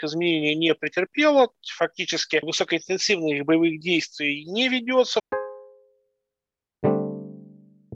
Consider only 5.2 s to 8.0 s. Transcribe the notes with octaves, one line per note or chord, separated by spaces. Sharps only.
G#4 C5 G#5
D3 G3 A3 C4 D4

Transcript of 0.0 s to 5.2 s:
изменений не претерпела, фактически высокоинтенсивных боевых действий не ведется,